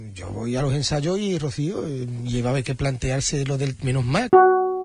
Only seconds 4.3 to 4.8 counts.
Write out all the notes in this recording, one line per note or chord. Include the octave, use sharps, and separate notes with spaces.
F#4